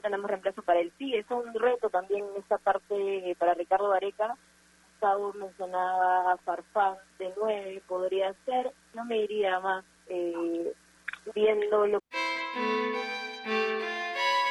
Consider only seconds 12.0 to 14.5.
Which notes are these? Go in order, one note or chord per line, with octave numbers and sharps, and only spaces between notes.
E4 C5
A3 B3
G5
A3 G4
F4
C#5 B5